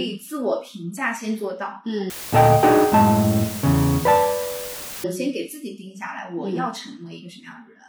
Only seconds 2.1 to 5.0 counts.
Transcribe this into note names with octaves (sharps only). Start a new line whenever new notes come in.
D2 A#2 A4 D#5 G5
D4 D#4 F#4 G#4 G5
F#2 A2 G#3 A5
E2 C#3
B4 D5 A5